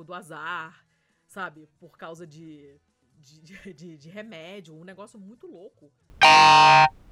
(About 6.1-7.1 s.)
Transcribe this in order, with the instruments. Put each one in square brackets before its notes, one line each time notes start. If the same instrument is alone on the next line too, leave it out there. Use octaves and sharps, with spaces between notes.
[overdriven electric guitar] G5 A#5